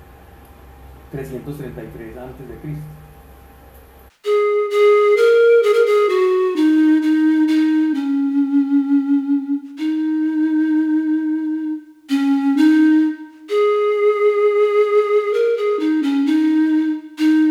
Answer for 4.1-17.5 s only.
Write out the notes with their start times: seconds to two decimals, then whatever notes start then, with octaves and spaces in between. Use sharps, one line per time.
4.25 G#4
4.70 G#4
5.17 A#4
5.63 G#4
5.74 A#4
5.86 G#4
6.09 F#4
6.56 D#4
7.02 D#4
7.48 D#4
7.94 C#4
9.78 D#4
12.10 C#4
12.57 D#4
13.49 G#4
15.34 A#4
15.57 G#4
15.80 D#4
16.03 C#4
16.26 D#4
17.19 D#4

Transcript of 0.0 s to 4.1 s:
333 antes de Cristo.